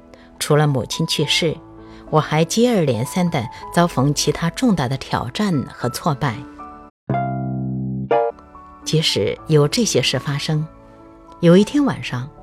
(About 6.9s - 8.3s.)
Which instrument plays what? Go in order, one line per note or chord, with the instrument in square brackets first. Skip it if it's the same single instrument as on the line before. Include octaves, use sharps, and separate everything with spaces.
[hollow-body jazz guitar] C2 F5
A#4 D5 F5 G#5 B5